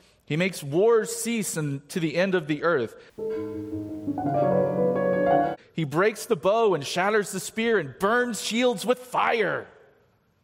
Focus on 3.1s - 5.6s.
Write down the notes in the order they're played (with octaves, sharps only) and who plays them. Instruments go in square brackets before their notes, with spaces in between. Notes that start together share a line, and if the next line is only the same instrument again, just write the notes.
[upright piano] G#3 A4
G#2
G#2
G#2
G#2
C#4
F#5
C#3 F5
D5
F#3 C#5
B4
F#3
B3 B4
F#3 C#5
D4 C#5
F5
D3 F#5